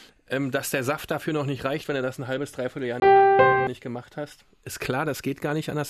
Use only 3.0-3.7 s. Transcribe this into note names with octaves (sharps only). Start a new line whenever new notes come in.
G4
C5